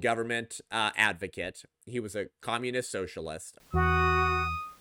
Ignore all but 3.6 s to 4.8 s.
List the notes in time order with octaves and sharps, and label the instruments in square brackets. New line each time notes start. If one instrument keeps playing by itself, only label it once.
[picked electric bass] E2 [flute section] F#4 [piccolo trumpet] D#6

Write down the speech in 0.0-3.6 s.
government uh, advocate. He was a communist socialist.